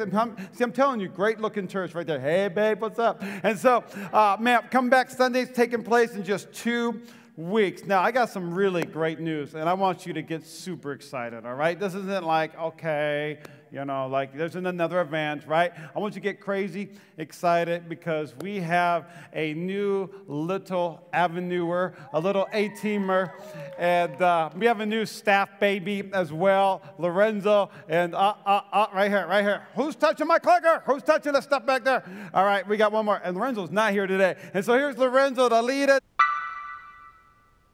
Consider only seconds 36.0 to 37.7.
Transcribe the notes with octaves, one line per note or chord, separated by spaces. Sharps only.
D6 E6 F#6 B6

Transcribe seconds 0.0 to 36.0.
And I'm, see, I'm telling you, great looking church right there. Hey, babe, what's up? And so, uh, man, Come Back Sunday is taking place in just two weeks. Now, I got some really great news, and I want you to get super excited, all right? This isn't like, okay, you know, like there's another event, right? I want you to get crazy excited because we have a new little avenuer, a little A-teamer, and uh, we have a new staff baby as well, Lorenzo, and uh, uh, uh, right here, right here. Who's touching my clicker? Who's touching the stuff back there? All right, we got one more, and Lorenzo's not here today. And so here's Lorenzo, the leader.